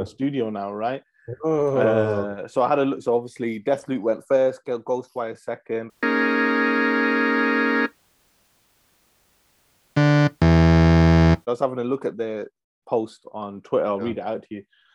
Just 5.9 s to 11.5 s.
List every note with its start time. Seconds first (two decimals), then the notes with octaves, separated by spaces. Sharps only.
6.03 A#3 C#4 D#4 G#4 A#4
9.97 D3
10.42 E2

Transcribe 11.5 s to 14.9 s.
I was having a look at their post on Twitter. I'll yeah. read it out to you.